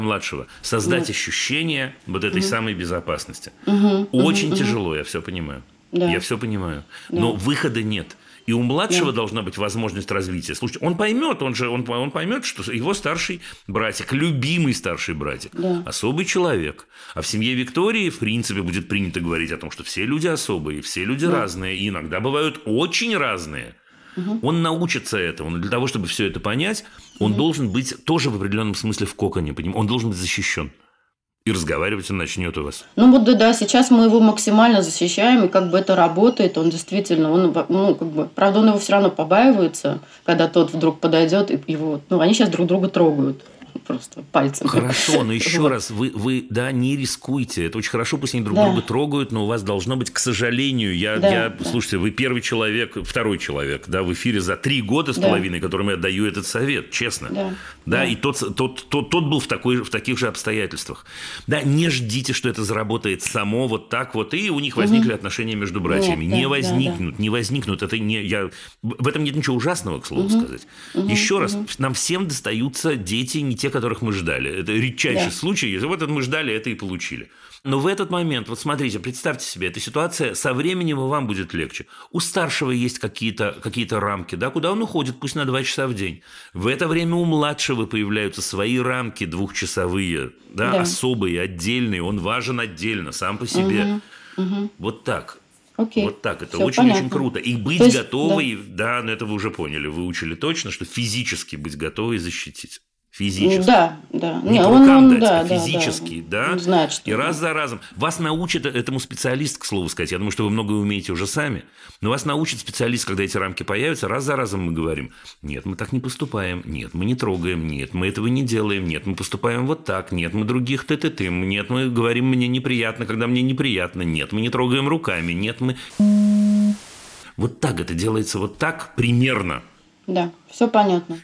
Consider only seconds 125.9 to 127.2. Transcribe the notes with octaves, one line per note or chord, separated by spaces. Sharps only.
G#3